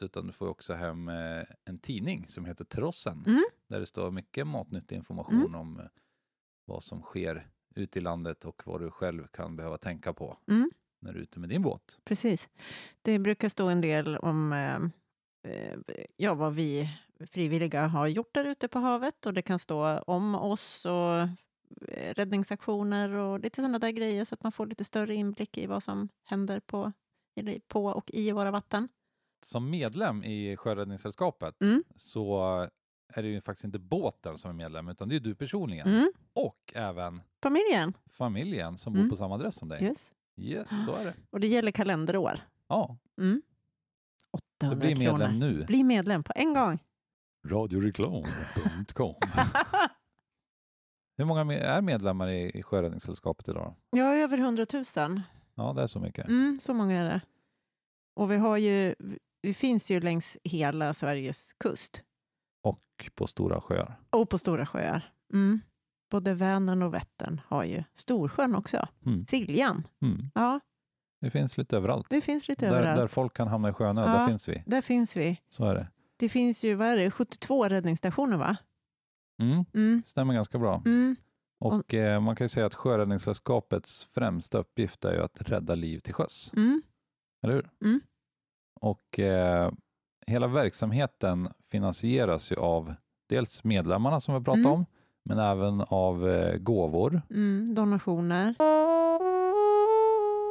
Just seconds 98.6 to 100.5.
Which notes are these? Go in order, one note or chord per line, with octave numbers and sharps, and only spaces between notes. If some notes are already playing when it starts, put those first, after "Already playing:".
Already playing: D#4
E4
F#4
G#4
A4
G#4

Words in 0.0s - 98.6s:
utan du får också hem eh, en tidning som heter Trossen Mm. där det står mycket matnyttig information om eh, vad som sker ute i landet och vad du själv kan behöva tänka på Mm. när du är ute med din båt. Precis. Det brukar stå en del om eh, eh, ja, vad vi frivilliga har gjort där ute på havet och det kan stå om oss och räddningsaktioner och lite sådana där grejer så att man får lite större inblick i vad som händer på, på och i våra vatten. Som medlem i Sjöräddningssällskapet Mm. så är det ju faktiskt inte båten som är medlem utan det är du personligen Mm. och även Familjen. familjen som Mm. bor på samma adress som dig. Yes. Yes, så är det. Och det gäller kalenderår. Ja, Mm. 800 så bli medlem kronor. nu. Bli medlem på en gång. Radioreklam.com Hur många är medlemmar i, Sjöräddningssällskapet idag? Är över 100 000. Ja, det är så mycket. Mm, så många är det. Och vi har ju, vi finns ju längs hela Sveriges kust Och på stora sjöar. och på stora sjöar. Mm. Både Vänern och Vättern har ju Storsjön också. Mm. Siljan. Mm. Ja, Det finns lite överallt. det finns lite där, överallt. där folk kan hamna i sjönöd, Ja. där finns vi. Där finns vi. Så är det. Det finns ju, vad är det, 72 räddningsstationer va? Mm. Mm. Stämmer ganska bra. Mm. Och eh, man kan ju säga att Sjöräddningssällskapets främsta uppgift är ju att rädda liv till sjöss. Mm. Eller hur? Mm. Och eh, hela verksamheten finansieras ju av dels medlemmarna som vi pratade Mm. om, men även av eh, gåvor, Mm. Donationer.